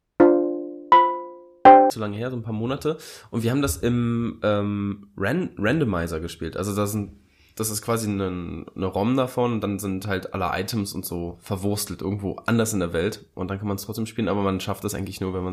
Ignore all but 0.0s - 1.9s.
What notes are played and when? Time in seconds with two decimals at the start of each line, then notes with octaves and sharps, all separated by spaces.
0.20 D4 F4 C5
0.92 F4 C5 B5
1.65 D4 G4 C5 G5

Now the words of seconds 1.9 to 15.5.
so lange her, so ein paar Monate. Und wir haben das im ähm, Ran Randomizer gespielt. Also das, sind, das ist quasi eine, eine ROM davon und dann sind halt alle Items und so verwurstelt irgendwo anders in der Welt. Und dann kann man es trotzdem spielen, aber man schafft das eigentlich nur, wenn man